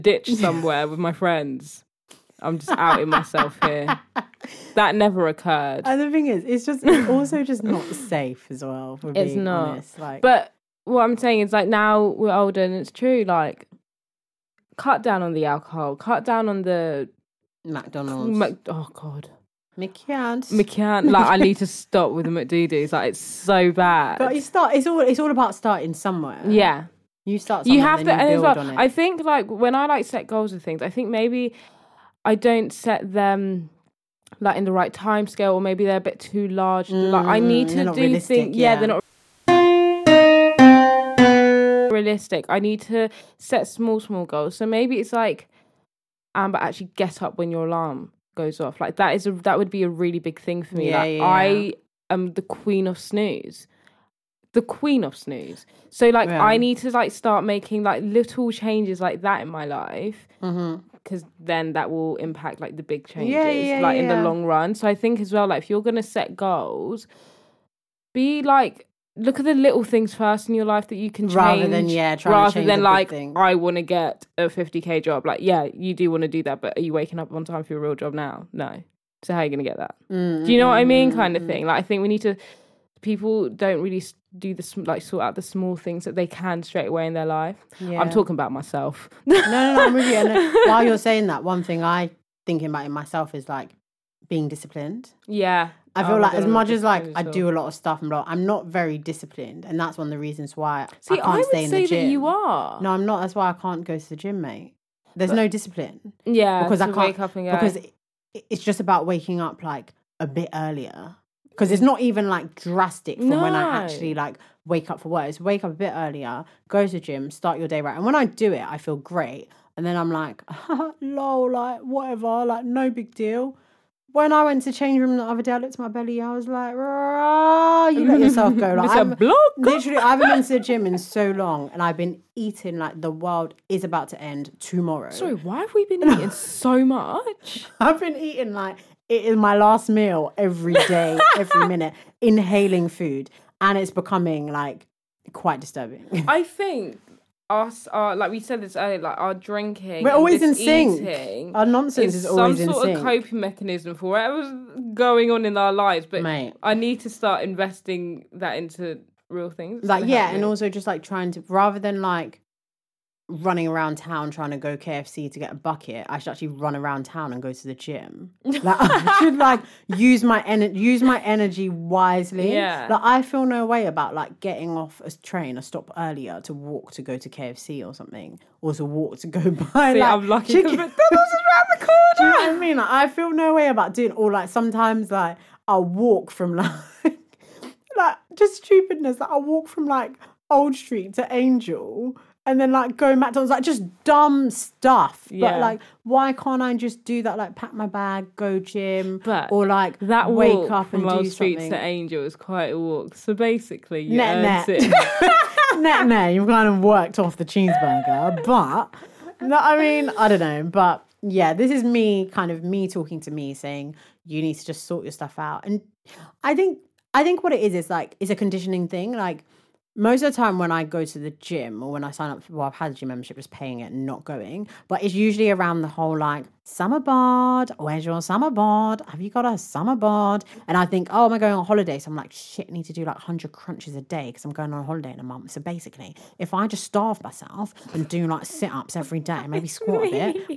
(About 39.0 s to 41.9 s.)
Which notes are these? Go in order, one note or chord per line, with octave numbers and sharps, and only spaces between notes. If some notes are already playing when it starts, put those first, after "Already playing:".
F4
D#4
C4
B3